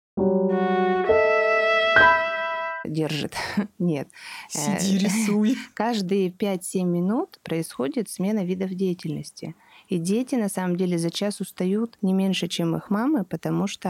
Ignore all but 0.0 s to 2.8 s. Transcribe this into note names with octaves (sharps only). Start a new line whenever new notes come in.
F#3 G3
F#4
A4 D#5 E5
B5 G6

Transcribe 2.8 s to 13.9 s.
держит. Нет. Сиди, рисуй. Каждые 5-7 минут происходит смена видов деятельности. И дети на самом деле за час устают не меньше, чем их мамы, потому что